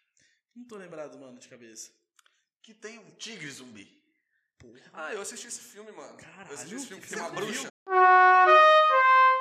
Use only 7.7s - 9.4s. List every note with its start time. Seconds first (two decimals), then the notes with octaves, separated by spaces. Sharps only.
7.89 F#4
8.47 D#5
8.92 C5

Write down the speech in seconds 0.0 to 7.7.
Não tô lembrado, mano, de cabeça. Que tem um tigre zumbi. Ah, eu assisti esse filme, mano. Caralho, eu assisti esse filme que tem uma bruxa.